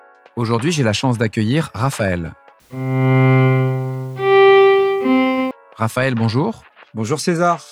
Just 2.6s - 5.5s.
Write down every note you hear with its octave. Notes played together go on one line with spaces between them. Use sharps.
C3
G4
C4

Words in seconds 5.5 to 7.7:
Raphaël, bonjour. Bonjour César.